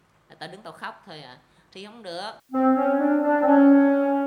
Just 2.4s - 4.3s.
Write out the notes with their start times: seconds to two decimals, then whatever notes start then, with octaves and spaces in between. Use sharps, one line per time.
2.52 C4
2.75 C#4
2.99 D4
3.23 D4
3.42 C4
3.46 C#4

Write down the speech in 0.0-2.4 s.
Người ta đứng tao khóc thôi à. Thì không được.